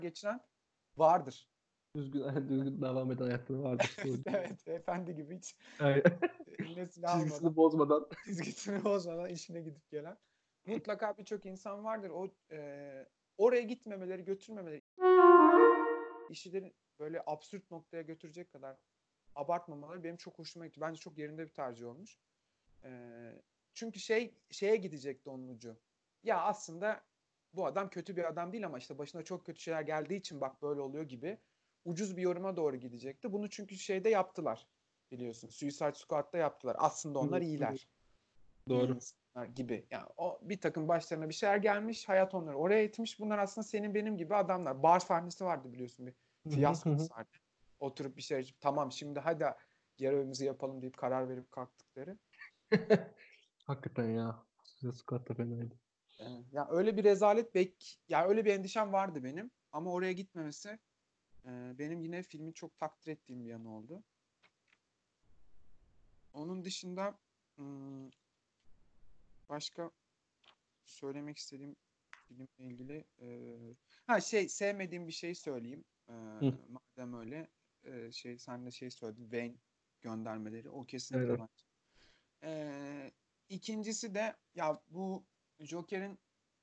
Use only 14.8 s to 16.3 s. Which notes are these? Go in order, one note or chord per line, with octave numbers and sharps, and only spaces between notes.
F#4
F4
D#4
F4
A#4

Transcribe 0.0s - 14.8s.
geçiren vardır. Düzgün, düzgün devam eden hayatları vardır. Evet, efendi gibi hiç almadan, Çizgisini bozmadan. çizgisini bozmadan işine gidip gelen. Mutlaka birçok insan vardır. O e, oraya gitmemeleri, götürmemeleri,